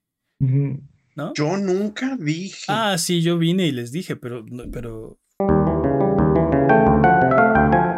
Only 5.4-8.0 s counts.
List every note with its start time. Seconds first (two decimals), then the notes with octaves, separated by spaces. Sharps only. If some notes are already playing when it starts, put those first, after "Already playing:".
Already playing: G3
5.49 D#2
5.67 E3
5.84 C#3
6.01 G3
6.19 D#2
6.36 E3
6.52 C#3
6.69 A3 G5
6.87 D2
7.04 F3 F#5
7.22 C3
7.31 E5
7.38 A3 F5
7.55 D2 G5
7.72 F3 G#5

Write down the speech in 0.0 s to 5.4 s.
¿No? Yo nunca dije. Ah, sí, yo vine y les dije, pero, pero